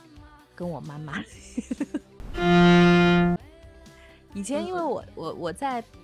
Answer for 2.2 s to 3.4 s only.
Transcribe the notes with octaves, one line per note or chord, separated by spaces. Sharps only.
F3 F4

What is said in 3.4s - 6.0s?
以前因为我我我在